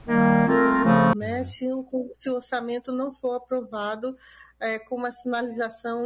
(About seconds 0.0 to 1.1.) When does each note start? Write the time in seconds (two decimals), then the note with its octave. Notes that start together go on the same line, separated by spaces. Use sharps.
0.06 D#3 G3 A#3
0.45 A3 C4 F4 A#4
0.84 C#3 F3 A3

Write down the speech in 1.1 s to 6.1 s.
né? É. Se, o, se o orçamento não for aprovado é, com uma sinalização